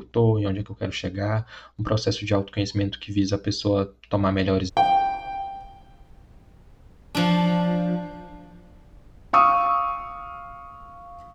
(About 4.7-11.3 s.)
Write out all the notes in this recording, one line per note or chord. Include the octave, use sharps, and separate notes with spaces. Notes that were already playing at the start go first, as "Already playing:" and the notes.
G5
F3 D4
F5 C#6 D#6 E6